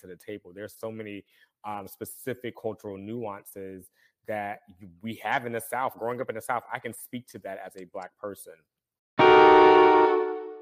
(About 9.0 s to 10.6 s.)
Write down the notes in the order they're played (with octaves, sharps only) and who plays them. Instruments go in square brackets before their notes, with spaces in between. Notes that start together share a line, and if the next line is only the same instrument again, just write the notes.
[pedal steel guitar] D#4 G4 A#4 [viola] F#4 A4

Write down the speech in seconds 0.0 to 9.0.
to the table. There's so many um, specific cultural nuances that we have in the South. Growing up in the South, I can speak to that as a Black person.